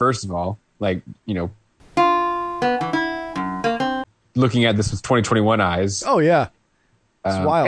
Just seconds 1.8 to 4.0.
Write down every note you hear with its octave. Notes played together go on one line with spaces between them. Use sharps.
F4
B3
E3
E4
F#2
A#3
C4